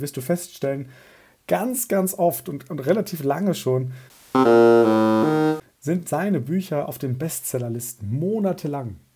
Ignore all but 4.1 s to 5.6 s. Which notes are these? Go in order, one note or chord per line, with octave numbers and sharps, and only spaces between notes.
C3
A#2
A2
D#3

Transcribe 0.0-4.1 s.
wirst du feststellen, ganz, ganz oft und, und relativ lange schon